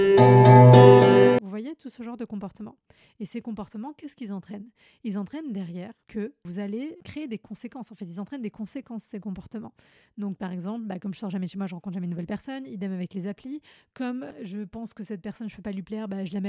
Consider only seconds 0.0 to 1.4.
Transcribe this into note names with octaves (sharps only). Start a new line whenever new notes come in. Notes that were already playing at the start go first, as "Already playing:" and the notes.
Already playing: G3
B2
B2
G3 B3
G3